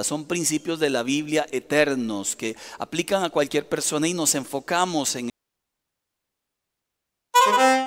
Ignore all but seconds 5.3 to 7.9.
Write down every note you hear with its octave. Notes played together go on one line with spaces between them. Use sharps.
B4
C5
G#3
B4
C4